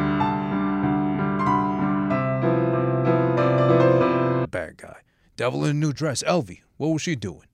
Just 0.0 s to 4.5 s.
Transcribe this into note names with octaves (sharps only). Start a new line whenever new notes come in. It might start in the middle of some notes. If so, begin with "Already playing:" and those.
Already playing: D2 D3 G3
D2 A5
D3 G3
D2
D3 G3
C6
D2 B5
D3 G3
C3 E5
F3 B3 E4
C3
F3 B3 E4
C3 D5
D5
F3 B3 E4
C5
C3 B4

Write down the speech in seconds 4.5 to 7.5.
bad guy. Devil in a new dress, Elvie. What was she doing?